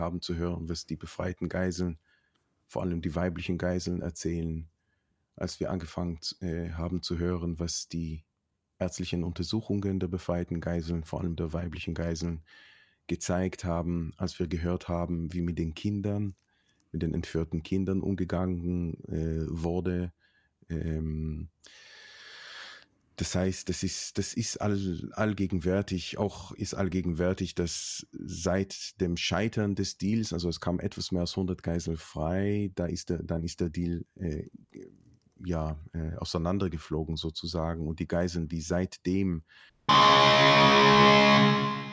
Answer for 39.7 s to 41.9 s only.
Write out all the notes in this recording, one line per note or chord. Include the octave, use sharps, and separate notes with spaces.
C#3 G#3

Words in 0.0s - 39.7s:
haben zu hören, was die befreiten Geiseln, vor allem die weiblichen Geiseln erzählen. als wir angefangen äh, haben zu hören, was die ärztlichen Untersuchungen der befreiten Geiseln, vor allem der weiblichen Geiseln, gezeigt haben, als wir gehört haben, wie mit den Kindern, mit den entführten Kindern umgegangen äh, wurde. Ähm, das heißt, das ist, das ist all, allgegenwärtig, auch ist allgegenwärtig, dass seit dem Scheitern des Deals, also es kam etwas mehr als 100 Geisel frei, da ist der, dann ist der Deal äh, ja äh, auseinandergeflogen sozusagen und die Geiseln, die seitdem